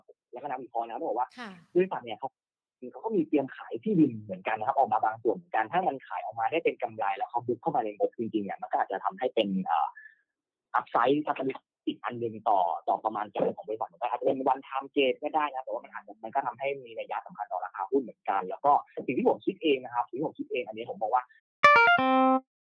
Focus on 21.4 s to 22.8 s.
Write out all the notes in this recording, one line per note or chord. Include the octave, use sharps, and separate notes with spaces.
D5
A#4
F5
C4